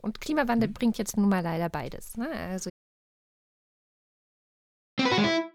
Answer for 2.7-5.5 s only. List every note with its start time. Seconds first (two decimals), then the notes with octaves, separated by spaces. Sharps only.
4.99 C4
5.05 B4
5.11 F#4
5.18 G#3
5.24 E4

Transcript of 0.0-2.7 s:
Und Klimawandel bringt jetzt nun mal leider beides. Ne? Also